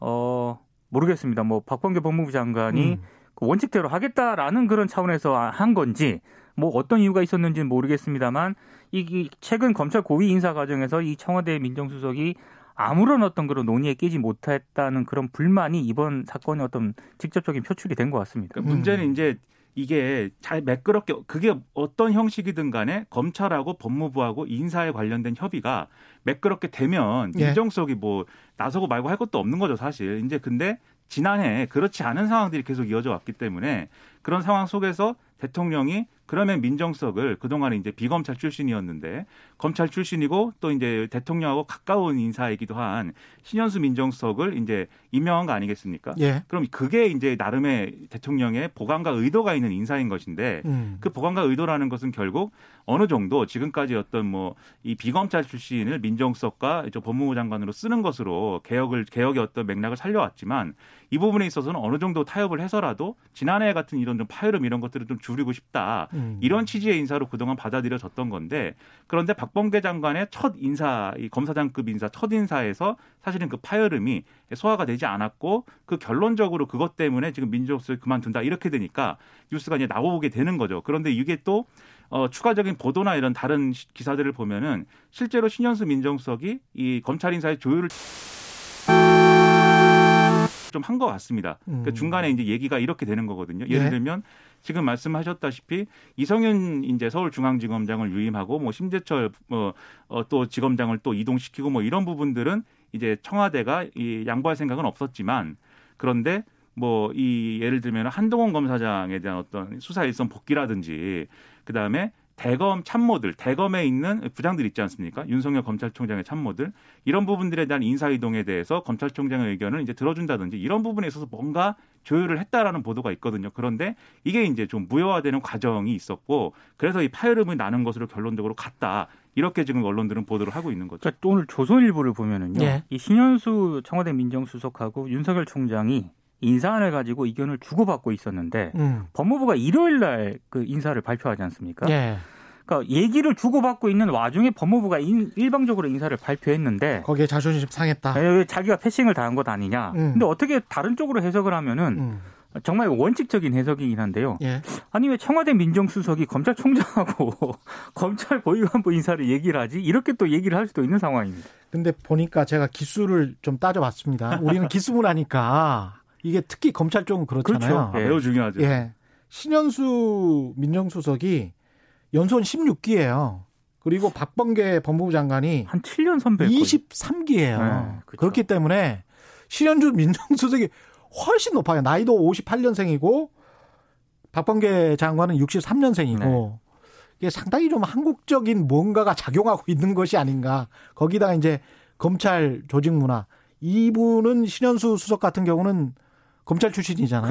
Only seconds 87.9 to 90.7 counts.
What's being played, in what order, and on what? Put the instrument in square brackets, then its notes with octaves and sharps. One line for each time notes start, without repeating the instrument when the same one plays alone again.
[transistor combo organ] E3 A3 [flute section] F#4 [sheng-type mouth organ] G5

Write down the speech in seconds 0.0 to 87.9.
어 모르겠습니다. 뭐 박범계 법무부 장관이 음. 그 원칙대로 하겠다라는 그런 차원에서 한 건지 뭐 어떤 이유가 있었는지는 모르겠습니다만 이 최근 검찰 고위 인사 과정에서 이 청와대 민정수석이 아무런 어떤 그런 논의에 끼지 못했다는 그런 불만이 이번 사건의 어떤 직접적인 표출이 된 것 같습니다. 그러니까 문제는 이제 이게 잘 매끄럽게 그게 어떤 형식이든 간에 검찰하고 법무부하고 인사에 관련된 협의가 매끄럽게 되면 예. 민정수석이 뭐 나서고 말고 할 것도 없는 거죠 사실. 이제 근데 지난해 그렇지 않은 상황들이 계속 이어져 왔기 때문에 그런 상황 속에서 대통령이 그러면 민정수석을 그동안에 이제 비검찰 출신이었는데 검찰 출신이고 또 이제 대통령하고 가까운 인사이기도 한 신현수 민정수석을 이제 임명한 거 아니겠습니까? 예. 그럼 그게 이제 나름의 대통령의 보관과 의도가 있는 인사인 것인데 음. 그 보관과 의도라는 것은 결국 어느 정도 지금까지 어떤 뭐 이 비검찰 출신을 민정수석과 이제 법무부 장관으로 쓰는 것으로 개혁을 개혁의 어떤 맥락을 살려왔지만 이 부분에 있어서는 어느 정도 타협을 해서라도 지난해 같은 이런 좀 파열음 이런 것들을 좀 줄이고 싶다 음. 이런 취지의 인사로 그동안 받아들여졌던 건데 그런데 박범계 장관의 첫 인사 이 검사장급 인사 첫 인사에서 사실은 그 파열음이 소화가 되지 않았고 그 결론적으로 그것 때문에 지금 민주수석이 그만둔다 이렇게 되니까 뉴스가 이제 나오게 되는 거죠. 그런데 이게 또 어, 추가적인 보도나 이런 다른 시- 기사들을 보면은 실제로 신현수 민정수석이 이 검찰 인사의 조율을